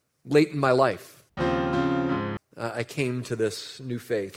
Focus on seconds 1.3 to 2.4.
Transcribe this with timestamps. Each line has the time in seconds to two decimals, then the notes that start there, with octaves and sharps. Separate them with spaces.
1.37 D#2 C#3 F3 C4 F4
1.73 C#3 F3 C4 F4
2.09 G#2 F3 G#3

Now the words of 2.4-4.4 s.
uh, I came to this new faith.